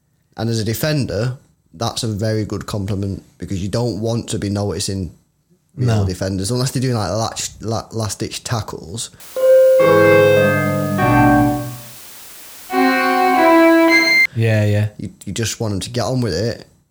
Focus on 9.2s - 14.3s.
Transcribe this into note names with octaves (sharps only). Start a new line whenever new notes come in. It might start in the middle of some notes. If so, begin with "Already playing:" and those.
C5
G#2 D3 E3 G#4 B4 C5 C#6
G2 D#5
A1 B2 D4 F#4 G5
C4 F#4
E4
C7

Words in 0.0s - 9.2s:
And as a defender, that's a very good compliment because you don't want to be noticing No. defenders unless they're doing like last, last ditch tackles.